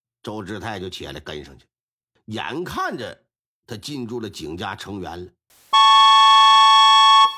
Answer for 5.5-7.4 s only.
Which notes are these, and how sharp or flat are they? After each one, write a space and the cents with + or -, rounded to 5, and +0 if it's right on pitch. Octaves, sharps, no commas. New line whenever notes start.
A5 +0 C#6 +0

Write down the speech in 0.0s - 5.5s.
周志泰就起来跟上去。眼看着他进入了景家成员了。